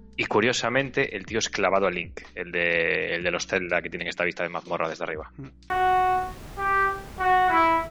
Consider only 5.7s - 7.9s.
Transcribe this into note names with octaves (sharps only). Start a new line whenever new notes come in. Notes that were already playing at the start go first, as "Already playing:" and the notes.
Already playing: F#4
G4
F#4
E4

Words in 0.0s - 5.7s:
Y curiosamente, el tío es clavado a Link, el de, el de los Zelda que tienen esta vista de mazmorra desde arriba.